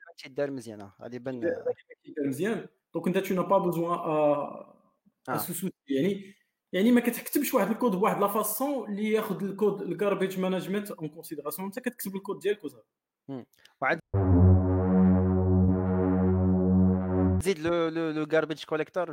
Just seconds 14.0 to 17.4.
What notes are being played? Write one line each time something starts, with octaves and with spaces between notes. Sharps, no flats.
G2
F#2
F2
F#2
F#2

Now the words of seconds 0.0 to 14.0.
تيدار مزيان غالبا كيدار مزيان donc انت t'as pas besoin يعني يعني ما كتكتبش واحد الكود بواحد la façon اللي ياخذ الكود ال garbage management en considération أنت كتكتب الكود ديالك وصافي. وعاد